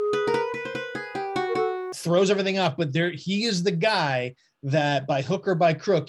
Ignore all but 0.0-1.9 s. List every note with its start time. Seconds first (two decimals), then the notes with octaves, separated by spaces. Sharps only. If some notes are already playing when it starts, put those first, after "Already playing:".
Already playing: G#4
0.13 B4
0.27 A#4
0.34 B4
0.54 B4
0.65 C5
0.75 B4
0.95 G#4
1.15 G4
1.36 F#4
1.49 A#4
1.55 F#4 A4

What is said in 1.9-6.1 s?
throws everything up, but there he is the guy that by hook or by crook,